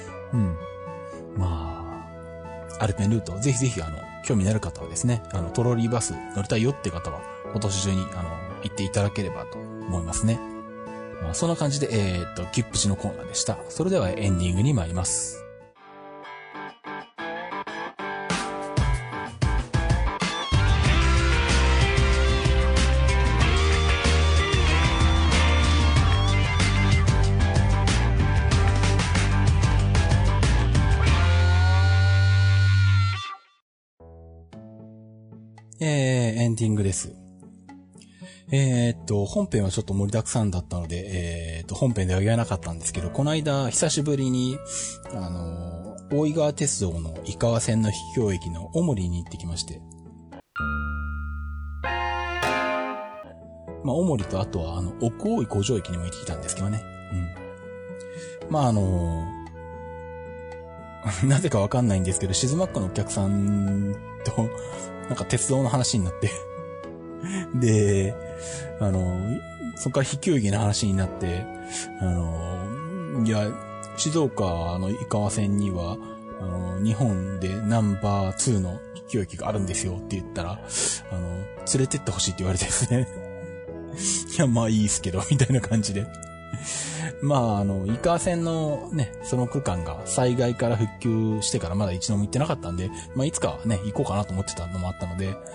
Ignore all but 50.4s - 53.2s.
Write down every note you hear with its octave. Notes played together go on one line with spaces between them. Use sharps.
D2 D#6 F6
F4 C5 G#5 A#5
G#3 B3 C4 D#5 A5